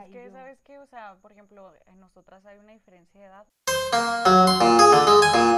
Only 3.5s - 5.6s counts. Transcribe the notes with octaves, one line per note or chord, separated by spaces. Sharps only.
C5
A#3
F#3
C6
A#2
G#4
D3
G#3
G#5
A#2